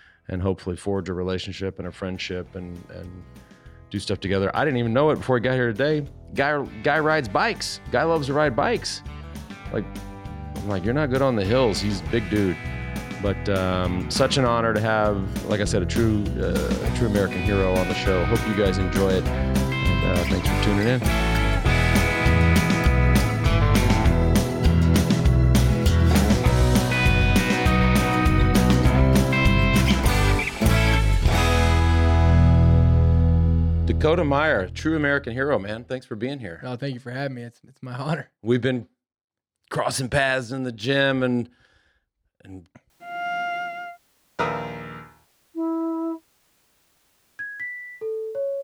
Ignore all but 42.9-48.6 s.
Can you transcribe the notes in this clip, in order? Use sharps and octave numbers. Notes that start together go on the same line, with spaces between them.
F5
A#1 D#2 A#4 B4 E5 D#6
E4
G#6
B6
A4
C#5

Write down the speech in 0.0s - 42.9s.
and hopefully forge a relationship and a friendship and and do stuff together. I didn't even know it before I got here today. Guy guy rides bikes. Guy loves to ride bikes. Like I'm like, you're not good on the hills. He's big dude. But um, such an honor to have, like I said, a true, uh, a true American hero on the show. Hope you guys enjoy it. And uh, thanks for tuning in. Dakota Meyer, true American hero, man. Thanks for being here. Oh, thank you for having me. It's it's my honor. We've been crossing paths in the gym, and and